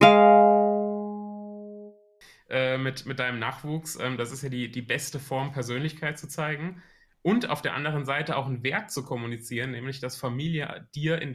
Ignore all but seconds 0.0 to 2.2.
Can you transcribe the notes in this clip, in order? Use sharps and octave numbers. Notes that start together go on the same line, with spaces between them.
G#3 F5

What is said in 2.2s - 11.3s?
äh, mit, mit deinem Nachwuchs. Ähm, das ist ja die, die beste Form, Persönlichkeit zu zeigen. Und auf der anderen Seite auch einen Wert zu kommunizieren, nämlich dass Familie dir in